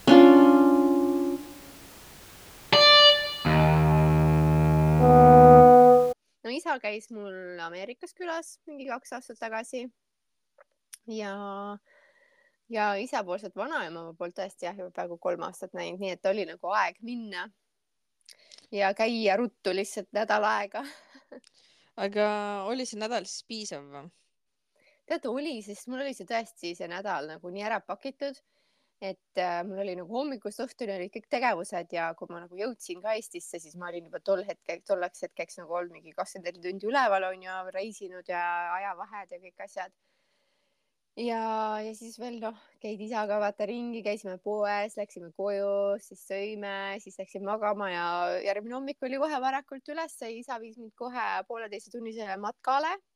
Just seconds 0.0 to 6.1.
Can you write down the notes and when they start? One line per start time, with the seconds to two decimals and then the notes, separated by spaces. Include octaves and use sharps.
0.07 C#4 D4 F4
2.73 D5
3.46 D#2
5.01 B3